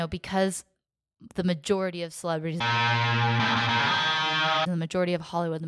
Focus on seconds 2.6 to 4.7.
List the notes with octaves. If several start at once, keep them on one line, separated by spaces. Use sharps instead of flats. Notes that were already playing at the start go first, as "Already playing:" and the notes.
Already playing: A#2
A2
A#2
A#2
A#2
C#3
F3
D#3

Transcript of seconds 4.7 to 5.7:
and the majority of Hollywood, the